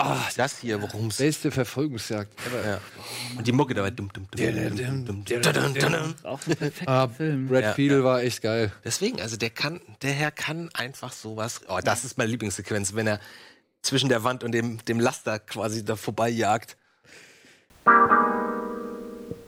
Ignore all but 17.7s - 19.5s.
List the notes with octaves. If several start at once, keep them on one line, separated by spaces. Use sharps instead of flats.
G3 A#3 C4 D4 E4 G4
G3 G#3 A#3 B3 D#4 G#4